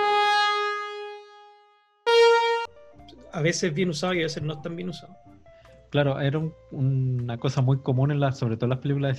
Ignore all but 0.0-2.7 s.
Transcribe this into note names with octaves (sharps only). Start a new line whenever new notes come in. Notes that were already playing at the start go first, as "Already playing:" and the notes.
Already playing: G#4
A#4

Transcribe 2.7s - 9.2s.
a veces bien usado y a veces no tan bien usado. Claro, era un- una cosa muy común en las, sobre todo en las películas de